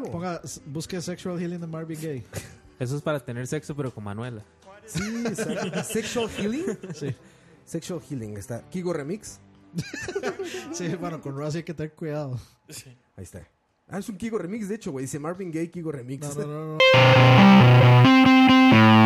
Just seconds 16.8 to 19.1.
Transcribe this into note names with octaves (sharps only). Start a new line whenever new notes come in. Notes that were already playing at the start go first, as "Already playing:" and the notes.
Already playing: C5
B2
B2
G3
B2
B2
C4
C4
C4
A2